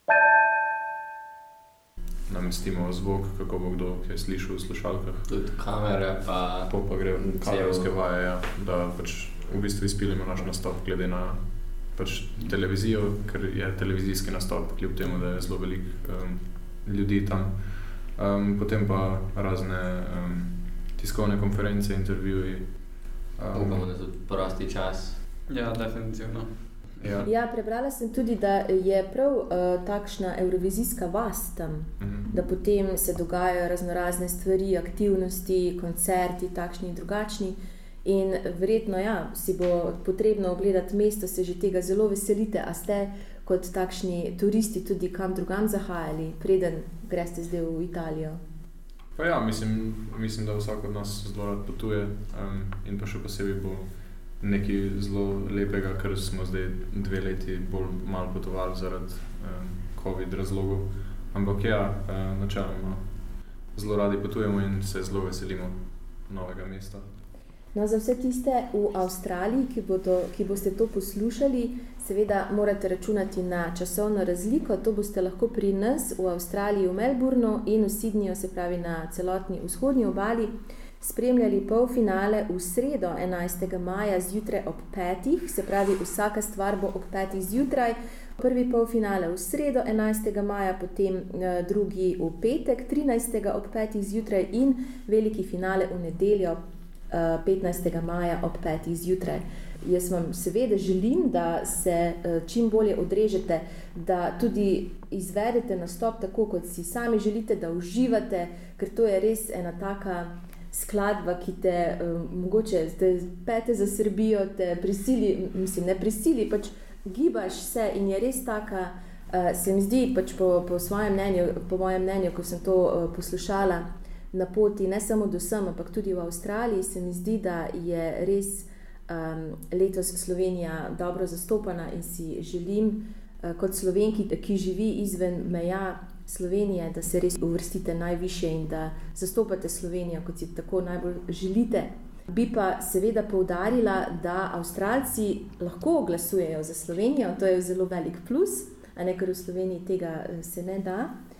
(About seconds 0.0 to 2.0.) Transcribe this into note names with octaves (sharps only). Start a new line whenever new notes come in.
D5 E5 A5 G6 A6 D#7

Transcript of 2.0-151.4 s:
namestimo zvok, kako bo kdo kaj slišal v slušalkah. Tudi kamere, pa Po pa gre Cel- kadrovske vaje, ja, da pač v bistvu izpilimo naš nastop glede na pač televizijo, ker je televizijski nastop, kljub temu, da je zelo veliko um, ljudi tam. Um, potem pa razne um, tiskovne konference, intervjuji. upamo, da tudi prosti čas. Ja, definitivno. ja. Ja, prebrala sem tudi, da je prav uh, takšna evrovizijska vas tam. Mhm. da potem se dogajajo razno razne stvari, aktivnosti, koncerti, takšni in drugačni. In verjetno ja, si bo potrebno ogledati mesto, se že tega zelo veselite. A ste kot takšni turisti tudi kam drugam zahajali, preden greste zdaj v Italijo? Pa ja, mislim, mislim, da vsak od nas zelo rad potuje um, in pa še posebej bo nekaj zelo lepega, ker smo zdaj dve leti bolj malo potovali zaradi um, COVID razlogov. Ampak ja, uh, načeloma zelo radi potujemo in se zelo veselimo novega mesta. No, za vse tiste v Avstraliji, ki, bodo, ki boste to poslušali, seveda morate računati na časovno razliko. To boste lahko pri nas v Avstraliji, v Melbournu in v Sydneyju, se pravi na celotni vzhodnji obali, spremljali polfinale v sredo 11. maja zjutraj ob 5. Se pravi, vsaka stvar bo ob 5. zjutraj. Prvi polfinale v sredo 11. maja, potem eh, drugi v petek 13. ob 5. zjutraj in veliki finale v nedeljo eh, 15. maja ob 5. zjutraj. Jaz vam seveda želim, da se eh, čim bolje odrežete, da tudi izvedete nastop tako, kot si sami želite, da uživate, ker to je res ena taka skladba, ki te uh, mogoče te pete za Srbijo, te prisili, mislim, ne prisili, pač gibaš se in je res taka. Uh, se mi zdi, pač po, po svojem mnenju, po mojem mnenju, ko sem to uh, poslušala na poti, ne samo do sem, ampak tudi v Avstraliji, se mi zdi, da je res um, letos Slovenija dobro zastopana in si želim, uh, kot slovenki, ki živi izven meja Slovenije, da se res uvrstite najviše in da zastopate Slovenijo, kot si tako najbolj želite. Bi pa seveda poudarila, da Avstralci lahko glasujejo za Slovenijo, to je zelo velik plus, ne ker v Sloveniji tega eh, se ne da.